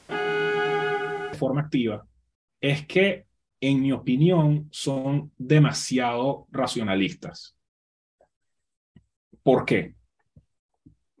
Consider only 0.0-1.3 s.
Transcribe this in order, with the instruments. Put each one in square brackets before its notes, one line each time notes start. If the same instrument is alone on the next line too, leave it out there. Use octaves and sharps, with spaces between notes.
[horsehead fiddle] G#4 F#5